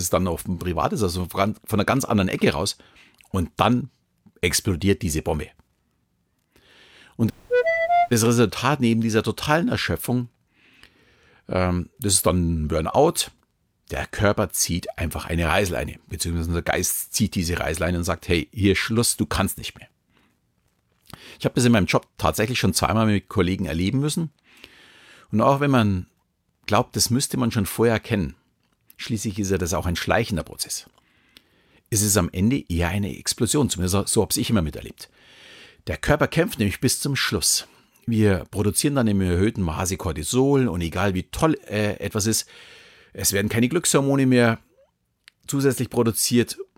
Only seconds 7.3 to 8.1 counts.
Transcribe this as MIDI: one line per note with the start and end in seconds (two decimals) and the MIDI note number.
7.50 7.60 71
7.63 7.86 76
7.88 8.01 77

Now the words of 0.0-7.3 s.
es dann oft ein privates, also von einer ganz anderen Ecke raus. Und dann explodiert diese Bombe. Und